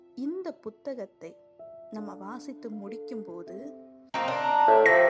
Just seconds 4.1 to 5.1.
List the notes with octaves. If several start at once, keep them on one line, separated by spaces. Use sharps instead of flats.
A#3 C4 D#4
D4
A#5
A2 E5
F3 E4 G4 A#6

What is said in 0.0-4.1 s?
இந்த புத்தகத்தை நம்ம வாசித்து முடிக்கும்போது